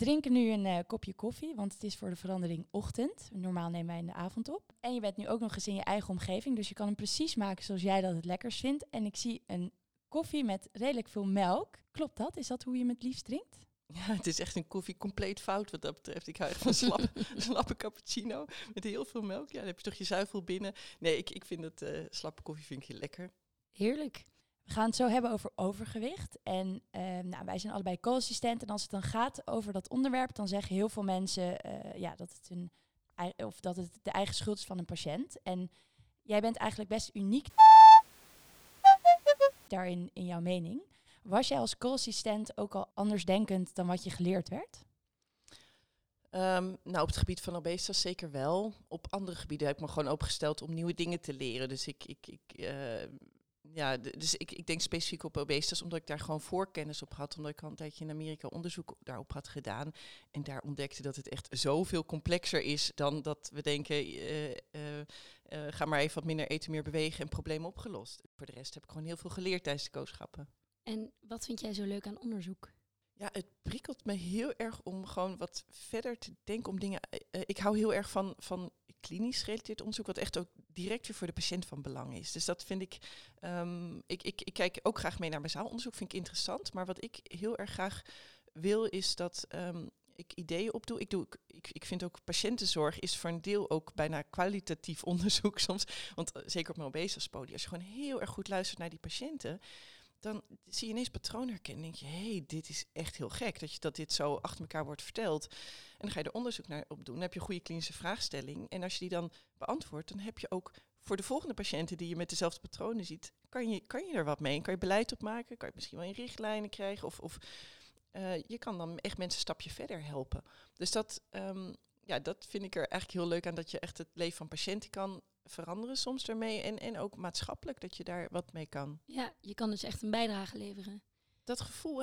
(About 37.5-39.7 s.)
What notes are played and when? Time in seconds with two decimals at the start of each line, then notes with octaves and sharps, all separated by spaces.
37.58 A5
38.85 G5
39.05 F5
39.26 D5
39.40 C#5